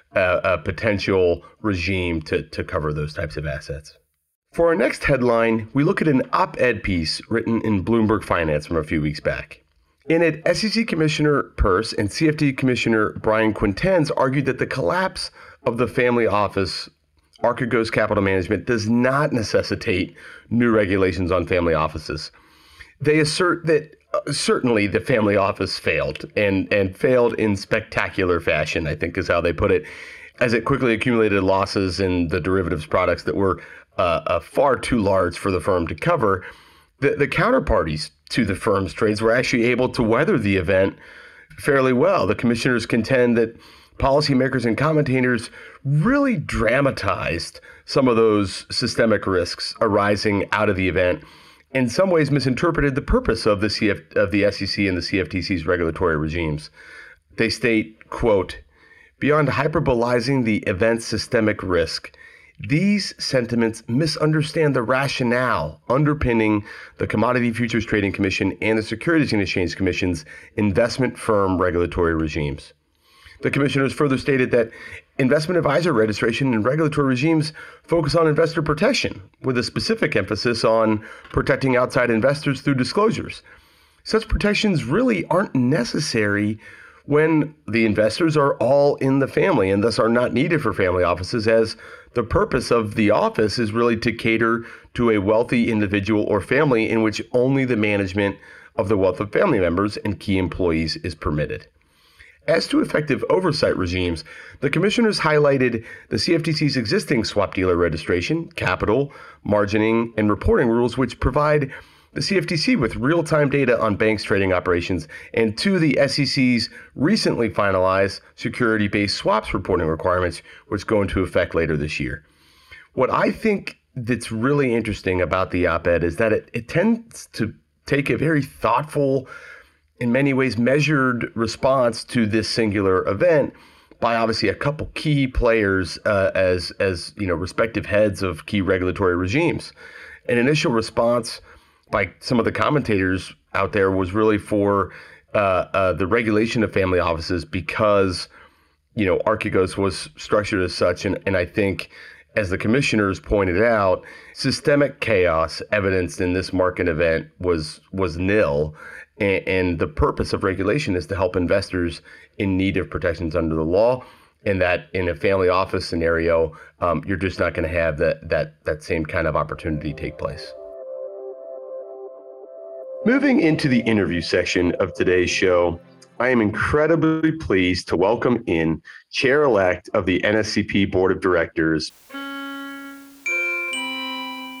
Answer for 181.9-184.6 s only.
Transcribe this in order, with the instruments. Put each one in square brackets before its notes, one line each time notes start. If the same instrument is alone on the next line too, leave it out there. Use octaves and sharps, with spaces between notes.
[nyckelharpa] C#4
[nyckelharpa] F4 C5 [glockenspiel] D7
[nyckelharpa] C4 B5 [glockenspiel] F#7